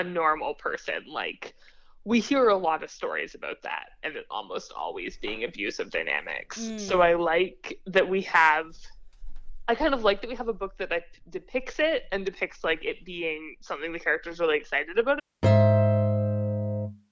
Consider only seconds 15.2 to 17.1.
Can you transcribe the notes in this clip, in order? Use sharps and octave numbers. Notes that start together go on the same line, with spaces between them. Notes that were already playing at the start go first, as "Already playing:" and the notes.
G#2 C5 E5